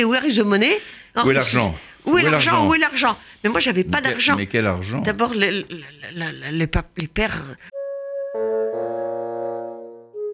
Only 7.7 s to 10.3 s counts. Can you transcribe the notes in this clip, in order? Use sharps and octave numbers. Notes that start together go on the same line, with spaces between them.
C#5
A3
A#2
G#4